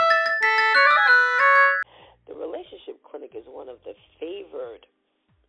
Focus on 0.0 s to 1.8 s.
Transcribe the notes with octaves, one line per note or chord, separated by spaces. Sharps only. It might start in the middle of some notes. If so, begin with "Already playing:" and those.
Already playing: E5
A6
A6
A4 B6
A6
C#5 F#6
D5
E6
G#5
B4 F#6
C#5 A6
G#6